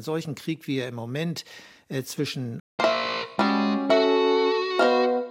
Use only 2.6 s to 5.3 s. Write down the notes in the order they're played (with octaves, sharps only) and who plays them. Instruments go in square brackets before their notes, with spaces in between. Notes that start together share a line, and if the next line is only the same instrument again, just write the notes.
[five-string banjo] A#3 E5 [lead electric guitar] A#4 C5
[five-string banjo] G3 F#4 [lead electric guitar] G#3 [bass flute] C#4
[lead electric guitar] F#4 [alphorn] A4 [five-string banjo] E5
[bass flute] B3 [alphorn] B4 [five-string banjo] C5 D#5 F5